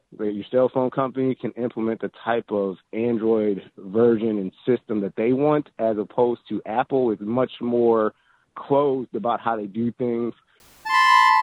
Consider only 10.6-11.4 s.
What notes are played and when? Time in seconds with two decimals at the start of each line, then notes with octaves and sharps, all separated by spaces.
10.86 A5
10.89 C6
10.93 B5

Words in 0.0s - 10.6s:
your cell phone company can implement the type of Android version and system that they want, as opposed to Apple is much more closed about how they do things.